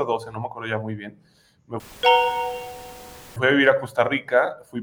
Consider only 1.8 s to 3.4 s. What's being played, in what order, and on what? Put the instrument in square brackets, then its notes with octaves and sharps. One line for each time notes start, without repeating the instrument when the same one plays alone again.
[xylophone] B4 F#5 A#5 G7